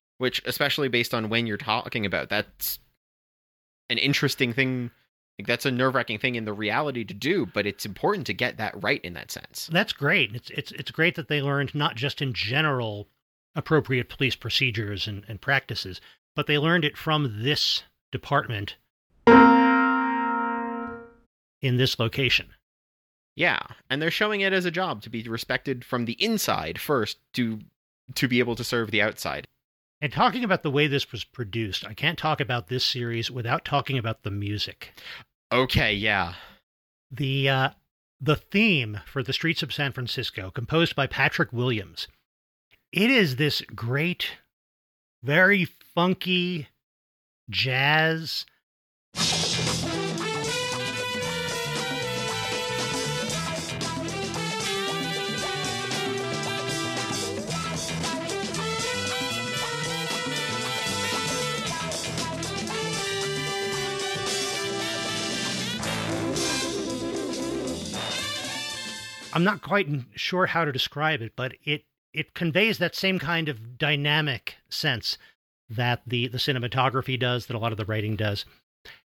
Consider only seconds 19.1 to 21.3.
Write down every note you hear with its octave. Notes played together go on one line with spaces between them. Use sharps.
A#3 C4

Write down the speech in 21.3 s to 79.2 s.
in this location. Yeah, and they're showing it as a job to be respected from the inside first to to be able to serve the outside. And talking about the way this was produced, I can't talk about this series without talking about the music. Okay, yeah. The uh, the theme for the Streets of San Francisco, composed by Patrick Williams, it is this great, very funky jazz I'm not quite sure how to describe it, but it it conveys that same kind of dynamic sense that the the cinematography does, that a lot of the writing does.